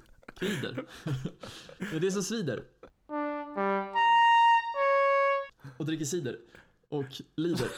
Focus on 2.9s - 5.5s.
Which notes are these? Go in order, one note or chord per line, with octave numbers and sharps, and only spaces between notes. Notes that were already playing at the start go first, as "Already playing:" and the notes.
D4
G3
A#5
C#5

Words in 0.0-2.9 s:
kvider. det är det som svider